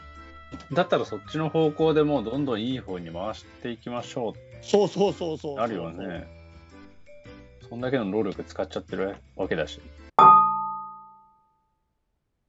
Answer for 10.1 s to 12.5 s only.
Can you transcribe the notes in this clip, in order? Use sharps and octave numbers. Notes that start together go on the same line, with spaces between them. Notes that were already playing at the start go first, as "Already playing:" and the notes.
A5 D#6